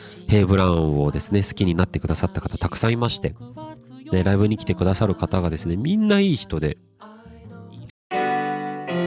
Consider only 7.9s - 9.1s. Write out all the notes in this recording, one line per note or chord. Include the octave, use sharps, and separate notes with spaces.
D3 G3 B3 F#4
C3 F3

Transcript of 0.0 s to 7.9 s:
ヘイブラウンをですね好きになってくださった方たくさんいましてでライブに来てくださる方がですねみんないい人で